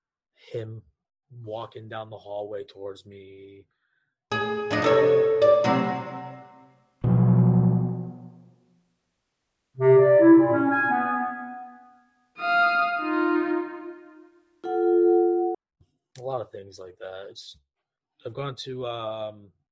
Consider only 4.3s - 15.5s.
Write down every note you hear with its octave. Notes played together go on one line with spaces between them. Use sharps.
G#4
F3 D4 D#4
C3 A4 C#5
D5
C3 F#3 C4
B2 F3 F#3
C3
D5
E4
A#2
C#4
G#5
B3
F5 D#6
D#4 F4
F4 A4 F#5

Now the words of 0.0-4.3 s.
him walking down the hallway towards me.